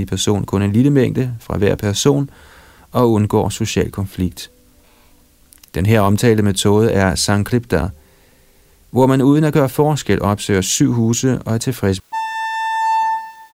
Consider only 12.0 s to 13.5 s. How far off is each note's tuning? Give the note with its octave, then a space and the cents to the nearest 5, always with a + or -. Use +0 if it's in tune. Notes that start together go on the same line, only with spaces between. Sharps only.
A5 +20